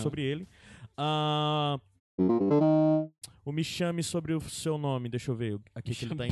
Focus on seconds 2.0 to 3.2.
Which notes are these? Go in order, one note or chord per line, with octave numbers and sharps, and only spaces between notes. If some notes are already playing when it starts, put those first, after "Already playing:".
F#2
A#2
G2
D3
D#3